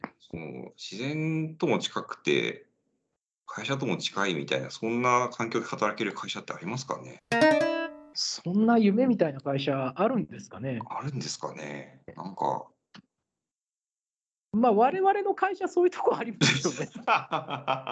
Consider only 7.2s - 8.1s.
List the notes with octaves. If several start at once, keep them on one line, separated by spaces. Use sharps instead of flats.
A#3
D#4
D4
E4